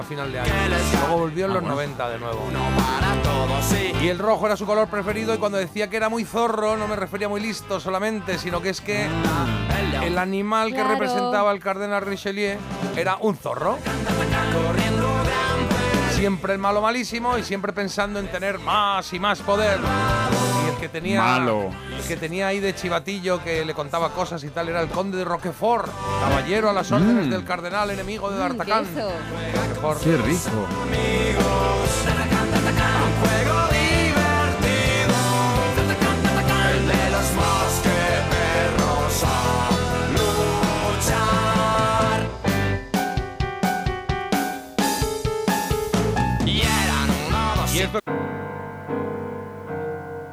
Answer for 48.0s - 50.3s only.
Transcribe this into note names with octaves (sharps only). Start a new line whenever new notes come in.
G1 F#2 D#3 G#3 B3
G1 F#2 D#3 G#3 B3
F#1 F#2 D#3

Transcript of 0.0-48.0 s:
a final de año. Luego volvió en los 90 de nuevo. Y el rojo era su color preferido y cuando decía que era muy zorro no me refería muy listo solamente, sino que es que el animal que Claro. representaba al cardenal Richelieu era un zorro. Siempre el malo malísimo y siempre pensando en tener más y más poder. Y el que tenía Malo. el que tenía ahí de chivatillo que le contaba cosas y tal era el conde de Roquefort, caballero a las órdenes Mm. del cardenal enemigo de Mm, D'Artagnan. Qué rico. Esto